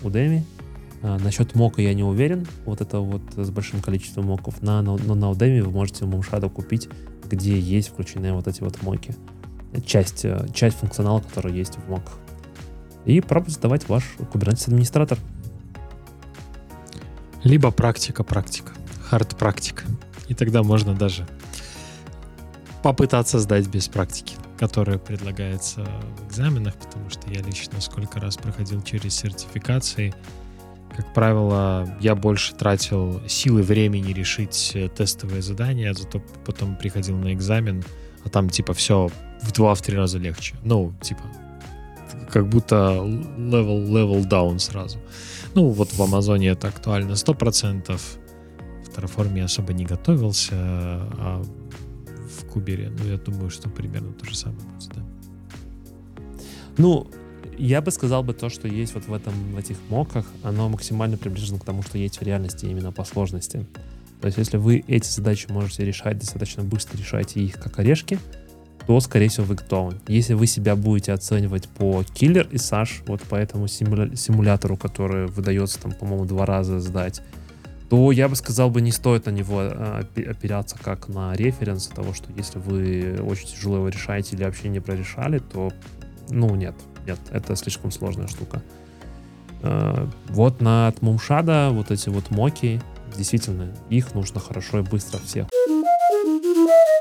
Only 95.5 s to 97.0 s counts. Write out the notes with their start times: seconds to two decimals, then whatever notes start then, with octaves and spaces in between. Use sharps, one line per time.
95.53 B4
95.68 D#4
95.84 F5
95.99 F5
96.11 G#4
96.25 D#4
96.43 F4
96.55 E4
96.67 E5
96.86 D#5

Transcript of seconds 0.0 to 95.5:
Udemy. А, насчет мока я не уверен. Вот это вот с большим количеством моков. На, на, на Udemy вы можете Moonshadow купить, где есть включены вот эти вот моки. Часть, э, часть функционала, который есть в моках. И пробовать сдавать ваш Kubernetes администратор. Либо практика-практика. Хард-практика. И тогда можно даже попытаться сдать без практики, которая предлагается в экзаменах, потому что я лично сколько раз проходил через сертификации. Как правило, я больше тратил силы времени решить э, тестовые задания, зато потом приходил на экзамен, а там типа все в два-три раза легче. Ну, типа, как будто level, level down сразу. Ну, вот в Амазоне это актуально 100%. В Terraform я особо не готовился, а в Кубере, ну, я думаю, что примерно то же самое будет, да. Ну, я бы сказал бы то, что есть вот в этом, в этих моках, оно максимально приближено к тому, что есть в реальности именно по сложности. То есть, если вы эти задачи можете решать достаточно быстро, решаете их как орешки, то, скорее всего, вы готовы. Если вы себя будете оценивать по Killer и Саш, вот по этому симуля- симулятору, который выдается там, по-моему, два раза сдать, то я бы сказал бы, не стоит на него а, опираться как на референс того, что если вы очень тяжело его решаете или вообще не прорешали, то, ну, нет, нет, это слишком сложная штука. А, вот на Мумшада вот эти вот моки, действительно, их нужно хорошо и быстро всех